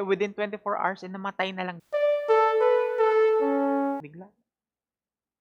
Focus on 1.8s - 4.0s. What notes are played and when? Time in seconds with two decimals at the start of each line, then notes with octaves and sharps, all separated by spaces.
1.93 D5
2.29 A4
2.61 B4
2.99 A4
3.41 C#4